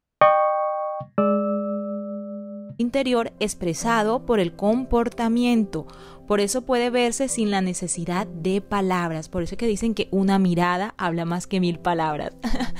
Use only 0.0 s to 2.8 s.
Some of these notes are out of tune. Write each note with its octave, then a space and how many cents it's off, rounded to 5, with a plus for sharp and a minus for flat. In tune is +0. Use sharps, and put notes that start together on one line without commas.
D#5 -35 G5 +0 C#6 +0
G#3 +0 D5 +0 E6 -10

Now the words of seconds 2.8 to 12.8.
interior expresado por el comportamiento. Por eso puede verse sin la necesidad de palabras. Por eso es que dicen que una mirada habla más que mil palabras.